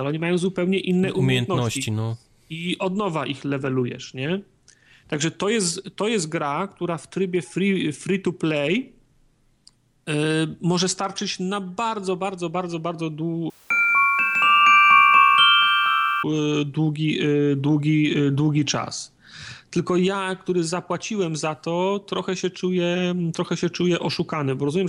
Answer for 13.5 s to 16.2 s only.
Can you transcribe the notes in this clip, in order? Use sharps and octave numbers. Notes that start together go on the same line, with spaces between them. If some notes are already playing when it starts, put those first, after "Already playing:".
F6 D7
C#6
G6 E7
E7
D6 F7
G6 D7
C#6 D7
C#6 E7
F6 G7
G6
E6